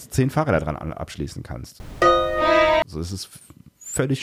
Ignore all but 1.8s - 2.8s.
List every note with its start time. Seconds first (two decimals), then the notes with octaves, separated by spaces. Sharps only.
2.02 F4 C5 D#5 F#5
2.39 D#4 E4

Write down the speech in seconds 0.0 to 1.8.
zehn Fahrräder dran abschließen kannst.